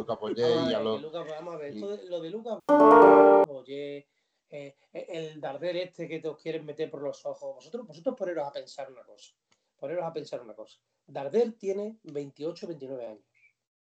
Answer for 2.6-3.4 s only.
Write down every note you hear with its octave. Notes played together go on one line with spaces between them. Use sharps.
D4
A3
A#3
G3